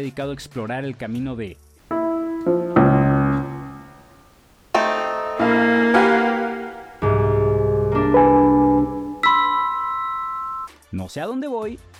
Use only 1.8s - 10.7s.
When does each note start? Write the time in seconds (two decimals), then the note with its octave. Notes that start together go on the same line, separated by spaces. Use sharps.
1.91 E4
2.46 F3
2.76 C#2
4.74 A3 C4 D#4
5.39 A#1 A#3 E4 F5
5.94 G4 A#4 B4 F5 F#5 G#5
7.02 C2 G#2
7.92 A#3 D4
8.14 B4 G#5
9.23 B5 C6 E6 B6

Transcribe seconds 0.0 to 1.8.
he dedicado a explorar el camino de